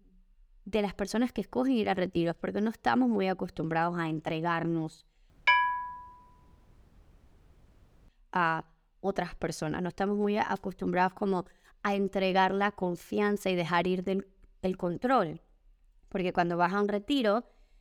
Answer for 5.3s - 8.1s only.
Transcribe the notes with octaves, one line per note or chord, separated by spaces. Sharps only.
B5 G#6 C#7 D7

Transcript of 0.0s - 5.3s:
de las personas que escogen ir a retiros, porque no estamos muy acostumbrados a entregarnos